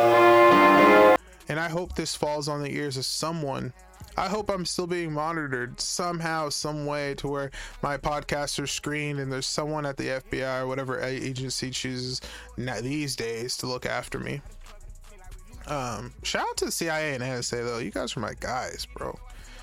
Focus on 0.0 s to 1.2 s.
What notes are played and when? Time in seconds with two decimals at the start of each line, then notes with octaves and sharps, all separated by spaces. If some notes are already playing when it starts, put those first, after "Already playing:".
Already playing: A#2
0.10 F4
0.51 G2
0.78 G#2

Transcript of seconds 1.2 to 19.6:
And I hope this falls on the ears of someone I hope I'm still being monitored somehow, some way, to where my podcasts are screened and there's someone at the FBI or whatever agency chooses these days to look after me. Um, shout out to the CIA and NSA though. You guys are my guys, bro.